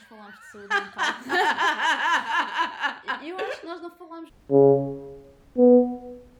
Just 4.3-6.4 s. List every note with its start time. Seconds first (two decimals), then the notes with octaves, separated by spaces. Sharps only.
4.51 C#3
5.58 B3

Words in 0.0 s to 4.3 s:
falámos de saúde mental. Eu acho que nós não falámos